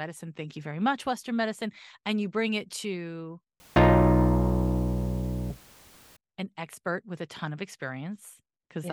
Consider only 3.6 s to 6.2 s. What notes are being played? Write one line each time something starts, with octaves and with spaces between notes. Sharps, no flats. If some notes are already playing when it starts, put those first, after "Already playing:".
B1 D#4 F4 A#5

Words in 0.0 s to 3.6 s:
medicine. Thank you very much, Western medicine, and you bring it to